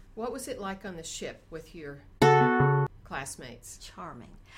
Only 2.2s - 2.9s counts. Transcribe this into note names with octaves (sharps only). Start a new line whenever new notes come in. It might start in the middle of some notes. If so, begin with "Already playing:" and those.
C#3 F#4 A4
B3
C#3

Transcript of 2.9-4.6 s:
classmates? charming.